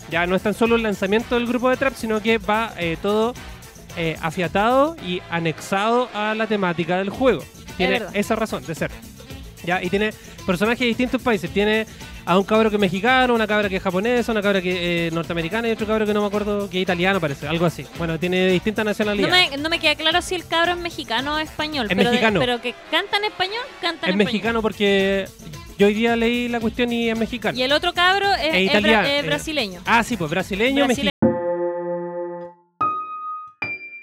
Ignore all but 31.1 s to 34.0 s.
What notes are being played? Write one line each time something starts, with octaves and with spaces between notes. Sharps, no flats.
F3
D#6
D7